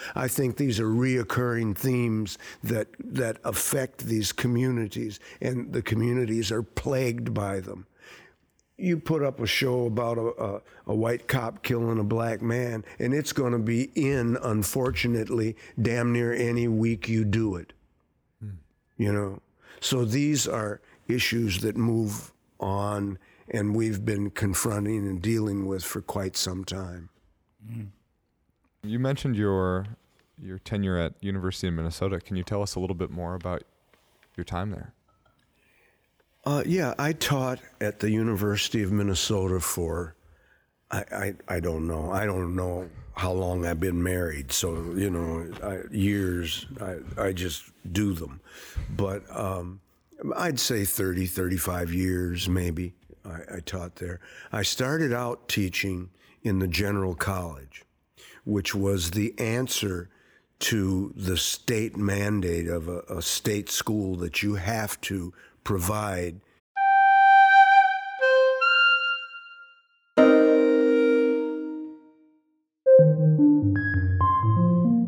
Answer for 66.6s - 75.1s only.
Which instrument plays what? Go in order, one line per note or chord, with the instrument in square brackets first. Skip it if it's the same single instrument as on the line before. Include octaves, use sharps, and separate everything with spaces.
[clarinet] G5
C5
F6
[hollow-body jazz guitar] C4 [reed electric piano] D#4 [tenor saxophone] A#4 [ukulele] B4 D5 D#5
[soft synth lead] C5
D#3
D#3
D4
G2
G#6
F#2
C6
A2
F3
A#3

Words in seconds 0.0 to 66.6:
I think these are reoccurring themes that that affect these communities, and the communities are plagued by them. You put up a show about a, a, a white cop killing a black man, and it's going to be in, unfortunately, damn near any week you do it. Hmm. You know? So these are issues that move on and we've been confronting and dealing with for quite some time. You mentioned your your tenure at University of Minnesota. Can you tell us a little bit more about your time there? Uh, yeah, I taught at the University of Minnesota for I, I, I don't know. I don't know how long I've been married. So, you know, I, years, I, I just do them. But um, I'd say 30, 35 years maybe I, I taught there. I started out teaching in the general college, which was the answer to the state mandate of a, a state school that you have to provide